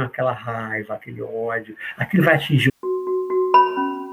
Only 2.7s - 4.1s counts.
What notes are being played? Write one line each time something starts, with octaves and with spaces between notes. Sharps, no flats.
F#4
F#4
F#4
C#5 B5
C#4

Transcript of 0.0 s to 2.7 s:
aquela raiva, aquele ódio, aquilo vai atingir